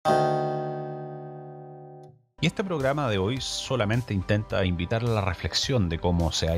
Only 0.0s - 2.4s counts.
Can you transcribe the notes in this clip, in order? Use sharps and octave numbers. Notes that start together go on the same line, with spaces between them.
D2 D#3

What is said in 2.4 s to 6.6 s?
Y este programa de hoy solamente intenta invitar a la reflexión de cómo se ha